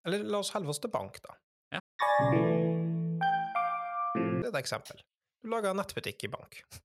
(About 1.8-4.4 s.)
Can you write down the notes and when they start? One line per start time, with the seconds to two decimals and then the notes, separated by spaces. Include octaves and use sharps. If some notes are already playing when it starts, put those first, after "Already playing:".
1.99 D5 G#5 B5 C#6 A6 A#6
2.19 B1 C#3
2.32 E3 A3
3.21 G5 G6
3.55 F5 D6
4.15 A2 C3 F3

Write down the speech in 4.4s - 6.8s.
Det er et eksempel. Du lager nettbutikk i bank.